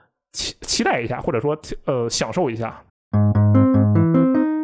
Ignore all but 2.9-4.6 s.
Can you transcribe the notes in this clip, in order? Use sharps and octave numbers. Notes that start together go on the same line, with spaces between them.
G#2
G#2
C4
G#2
E3
C4
D#4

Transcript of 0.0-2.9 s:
期期待一下，或者说呃享受一下。